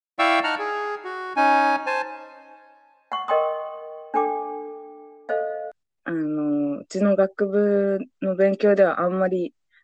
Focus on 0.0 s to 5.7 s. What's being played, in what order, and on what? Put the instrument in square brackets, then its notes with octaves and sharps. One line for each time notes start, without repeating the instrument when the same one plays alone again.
[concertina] E4 D5 F5 G5 C#6 E6
D#4 F#5 A5 A#5 F6
G#4
F#4
C#4 D#4 G#5
C5 G#5 A5
[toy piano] F#5 C#6
A#4 D#5 F#5 G5 C6 D#6
D4 A4 G5 D6
A4 C5 D#5 F5